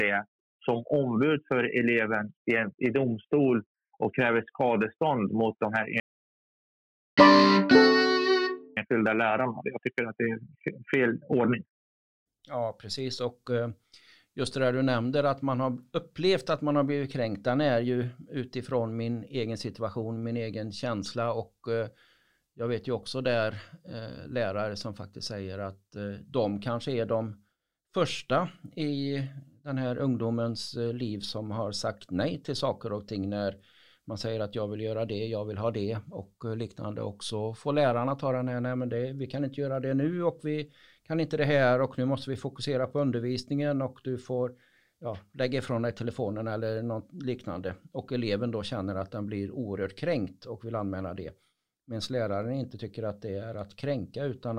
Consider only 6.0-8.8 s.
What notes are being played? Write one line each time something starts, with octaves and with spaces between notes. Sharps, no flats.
G3 D4 D5 B5 C6
C4 F#4 A4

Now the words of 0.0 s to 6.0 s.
det som ombud för eleven i, i domstol och kräver skadestånd mot de här